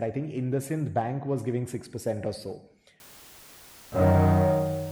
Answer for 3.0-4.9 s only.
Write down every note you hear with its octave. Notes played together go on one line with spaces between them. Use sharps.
F#2 D#3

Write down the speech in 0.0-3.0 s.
I think IndusInd Bank was giving 6% or so